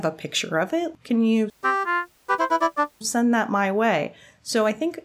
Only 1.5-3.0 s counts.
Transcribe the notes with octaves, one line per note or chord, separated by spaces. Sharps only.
C4 G4
F4
G4 B4
E4 C5
E4 B4
E4 D5
D4 D5